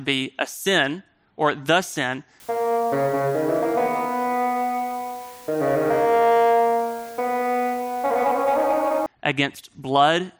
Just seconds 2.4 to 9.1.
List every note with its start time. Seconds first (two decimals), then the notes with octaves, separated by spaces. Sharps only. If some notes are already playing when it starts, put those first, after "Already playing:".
2.49 A#3
2.92 C#3
3.13 C#3
3.34 D#3
3.48 E3
3.62 A#3
3.77 B3
5.48 D#3
5.61 C#3
5.76 D#3
5.90 A#3
7.18 B3
8.04 C#4
8.11 A#3
8.15 B3
8.26 C#4
8.32 B3
8.36 C#4
8.47 C#4
8.56 D#4
8.64 C#4
8.73 D#4
8.81 C#4
8.91 D#4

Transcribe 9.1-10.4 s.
against blood